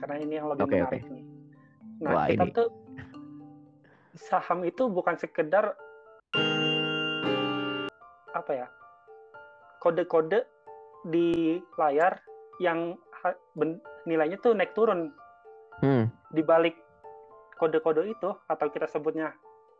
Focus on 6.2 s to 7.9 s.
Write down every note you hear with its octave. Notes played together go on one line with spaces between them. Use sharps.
D#3 G#3 B3 F6 F7
C3 G3 D4 G#4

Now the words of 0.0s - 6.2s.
karena ini yang lebih Oke, menarik nih nah Wah, kita ini. tuh saham itu bukan sekedar